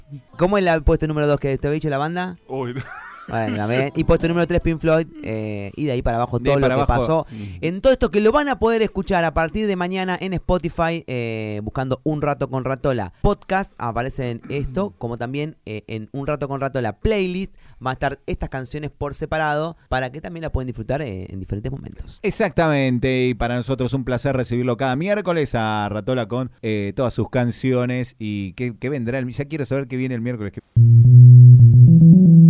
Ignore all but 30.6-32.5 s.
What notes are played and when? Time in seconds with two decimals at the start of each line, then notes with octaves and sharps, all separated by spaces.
30.77 A#2
31.05 B2
31.59 A#2
31.74 B2
31.88 E3
32.01 E3
32.13 F#3
32.25 E3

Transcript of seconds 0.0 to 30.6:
¿Cómo es el puesto número dos que te había dicho la banda? Uy, no. Bueno, también. Y puesto número 3, Pink Floyd. eh, y de ahí para abajo todo lo que abajo. pasó. En todo esto que lo van a poder escuchar a partir de mañana en Spotify, eh, buscando Un Rato con Ratola podcast. Aparece en esto, como también eh, en Un Rato con Ratola playlist. Va a estar estas canciones por separado para que también la pueden disfrutar en diferentes momentos. Exactamente, y para nosotros un placer recibirlo cada miércoles a Ratola con todas sus canciones y que, vendrá, el, ya quiero saber qué viene el miércoles que